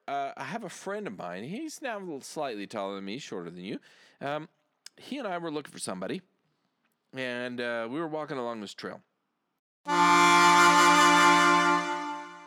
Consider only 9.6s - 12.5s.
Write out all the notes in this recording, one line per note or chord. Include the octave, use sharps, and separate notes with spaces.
F3 D4